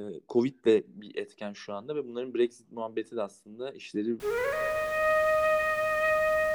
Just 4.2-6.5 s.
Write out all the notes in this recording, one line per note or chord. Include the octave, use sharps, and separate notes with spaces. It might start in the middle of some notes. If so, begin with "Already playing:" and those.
G#4
A#4
B4
C#5
D#5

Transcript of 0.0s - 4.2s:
Covid de bir etken şu anda ve bunların Brexit muhabbeti de aslında işleri